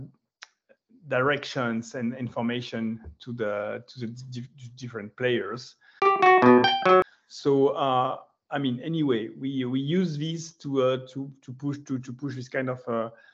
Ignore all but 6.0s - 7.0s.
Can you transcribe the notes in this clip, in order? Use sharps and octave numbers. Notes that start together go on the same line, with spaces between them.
G4
F#4
B2
G5
F#3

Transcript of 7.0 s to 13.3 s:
So uh, I mean, anyway, we we use these to uh, to to push to to push this kind of uh,